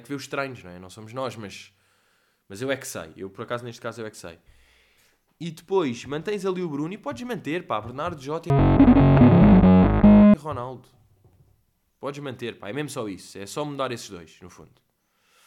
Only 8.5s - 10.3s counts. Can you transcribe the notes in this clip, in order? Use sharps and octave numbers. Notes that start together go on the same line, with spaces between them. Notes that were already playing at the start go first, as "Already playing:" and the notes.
Already playing: C#3
F#1
F#1 C#4
B3
C#3 C#4
G#2 B3
F3
G#1 G#3
F#3
F#2 F#3
G#1
G#1 G#3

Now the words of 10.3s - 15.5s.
e Ronaldo. Podes manter, pá. É mesmo só isso. É só mudar esses dois, no fundo.